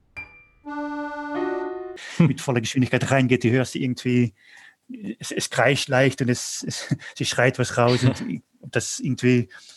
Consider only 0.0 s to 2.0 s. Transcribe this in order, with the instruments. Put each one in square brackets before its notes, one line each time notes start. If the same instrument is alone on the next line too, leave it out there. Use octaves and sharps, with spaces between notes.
[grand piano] D7
[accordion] D4
[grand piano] F4 F#4 D#5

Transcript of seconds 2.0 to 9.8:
mit voller Geschwindigkeit reingeht, die hörst du irgendwie, es, es kreischt leicht und es, es, sie schreit was raus und das irgendwie